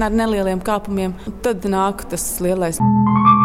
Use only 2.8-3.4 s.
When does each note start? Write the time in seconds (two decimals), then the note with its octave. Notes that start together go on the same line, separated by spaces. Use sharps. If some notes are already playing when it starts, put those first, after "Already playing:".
Already playing: E2 B2 G#3 A5
3.07 C6
3.16 C#6
3.25 D6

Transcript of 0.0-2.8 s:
ar nelieliem kāpumiem pasākumiem. Tad nāk tas lielais